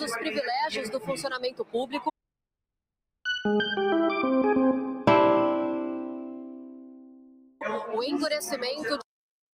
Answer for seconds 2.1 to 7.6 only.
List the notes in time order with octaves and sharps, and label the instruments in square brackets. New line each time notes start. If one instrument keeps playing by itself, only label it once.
[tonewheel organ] F#6
G#3
G6
G4
E4
D6
C4
G#4
C4
[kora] C4 D4 E4 G4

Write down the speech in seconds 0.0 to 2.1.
os privilégios do funcionamento público,